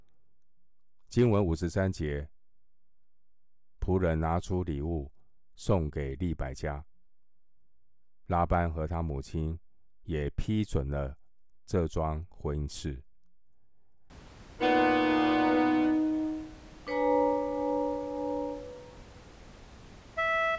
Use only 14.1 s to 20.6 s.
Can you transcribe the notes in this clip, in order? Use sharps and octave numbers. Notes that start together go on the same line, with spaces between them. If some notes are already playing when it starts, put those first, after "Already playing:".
A#2 B3 D#4
D4 B4 C#5 G#5 A#5
E5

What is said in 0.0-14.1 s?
经文五十三节，仆人拿出礼物送给利百加，拉班和他母亲也批准了。这桩婚事，